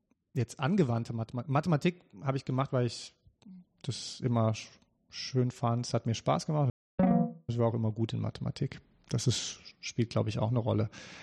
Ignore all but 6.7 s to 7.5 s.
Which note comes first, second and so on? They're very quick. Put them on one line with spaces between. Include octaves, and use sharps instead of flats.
F#3 B3 A#3 E3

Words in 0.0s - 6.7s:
jetzt angewandte Mathematik. Mathematik habe ich gemacht, weil ich das immer schön fand. Es hat mir Spaß gemacht.